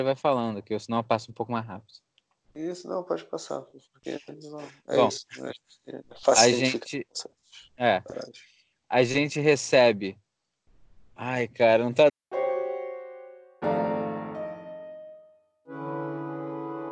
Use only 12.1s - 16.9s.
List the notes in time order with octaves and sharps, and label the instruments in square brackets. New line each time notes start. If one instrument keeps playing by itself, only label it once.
[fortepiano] F#4 G4 C5 C#5
G#1 F2 A3 D5 F5 A#5
D#5
[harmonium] D3 E3 C#4 E4 G#4 B4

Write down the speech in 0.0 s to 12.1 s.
vai falando, que senão eu passo um pouco mais rápido. Isso, não, pode passar. Porque é Bom, isso. Né? É a gente, é, a gente recebe Ai, cara, não tá